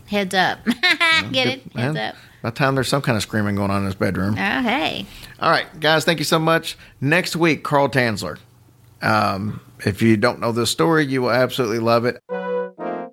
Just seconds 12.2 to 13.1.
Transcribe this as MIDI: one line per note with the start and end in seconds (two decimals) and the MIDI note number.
12.30 12.67 54
12.30 12.67 71
12.79 13.02 53
12.79 13.02 57
12.79 13.02 58
12.79 13.02 60
12.79 13.02 63
12.79 13.02 65